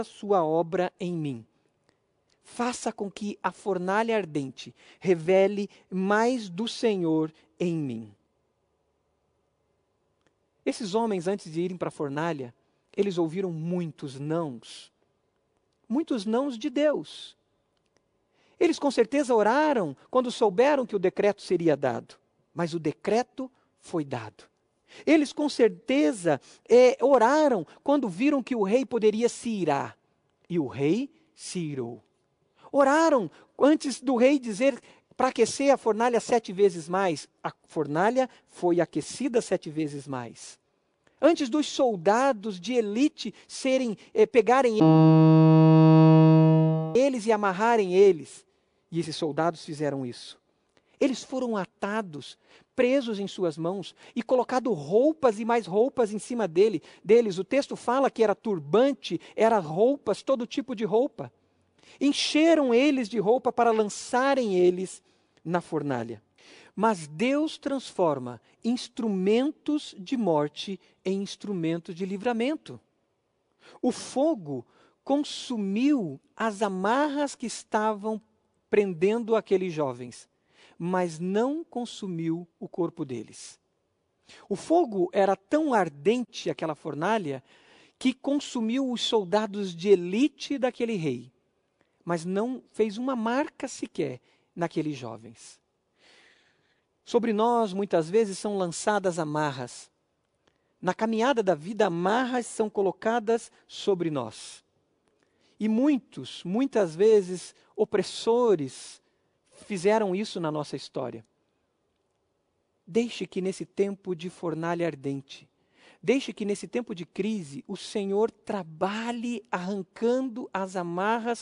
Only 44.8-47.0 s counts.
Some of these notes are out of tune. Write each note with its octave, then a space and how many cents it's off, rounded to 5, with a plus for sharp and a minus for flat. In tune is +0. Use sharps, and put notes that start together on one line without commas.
D#3 +40